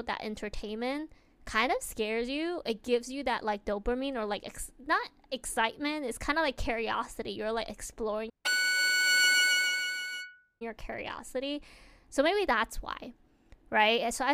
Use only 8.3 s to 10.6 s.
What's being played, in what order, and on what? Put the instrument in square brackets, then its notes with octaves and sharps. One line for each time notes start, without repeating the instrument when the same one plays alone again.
[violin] F#6 C#7